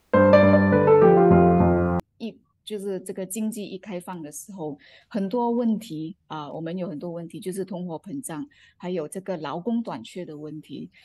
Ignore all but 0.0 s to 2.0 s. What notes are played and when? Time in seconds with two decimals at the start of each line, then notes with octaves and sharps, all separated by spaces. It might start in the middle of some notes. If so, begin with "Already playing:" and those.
0.13 G2 C5
0.33 D5
0.42 G2
0.53 D5
0.72 D3 B4
0.87 A4
1.01 F3 G4
1.17 F4
1.30 F2 F4
1.60 F2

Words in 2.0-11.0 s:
一就是这个经济一开放的时候，很多问题啊，我们有很多问题，就是通货膨胀，还有这个劳工短缺的问题。